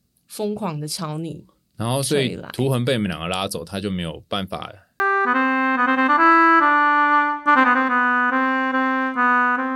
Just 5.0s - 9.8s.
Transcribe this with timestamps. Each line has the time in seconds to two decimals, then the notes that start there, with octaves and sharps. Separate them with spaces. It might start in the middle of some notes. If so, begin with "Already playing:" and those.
Already playing: G4
5.26 B3
5.34 C4
5.77 B3
5.87 C4
5.97 C4
6.09 D4
6.19 E4
6.61 D4
7.47 D4
7.56 C4
7.65 B3
7.75 C4
7.89 B3
8.31 C4
8.73 C4
9.16 B3
9.58 C4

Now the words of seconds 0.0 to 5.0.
疯狂的朝你。然后所以图恒被你们两个拉走，他就没有办法